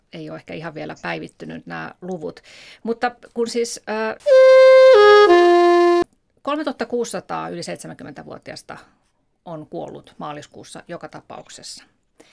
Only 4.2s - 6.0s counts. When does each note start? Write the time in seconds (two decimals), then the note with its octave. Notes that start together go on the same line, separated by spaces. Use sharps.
4.26 D5
4.31 C5
4.94 G#4
5.28 F4